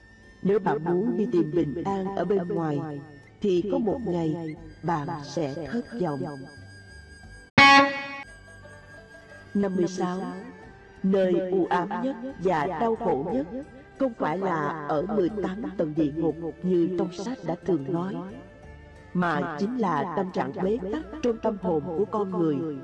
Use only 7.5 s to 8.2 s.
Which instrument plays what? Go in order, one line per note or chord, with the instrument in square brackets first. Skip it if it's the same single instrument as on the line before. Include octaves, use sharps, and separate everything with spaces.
[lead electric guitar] C#4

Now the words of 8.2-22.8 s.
56. Nơi u ám nhất và đau khổ nhất không phải là ở 18 tầng địa ngục như trong sách đã thường nói, mà chính là tâm trạng bế tắc trong tâm hồn của con người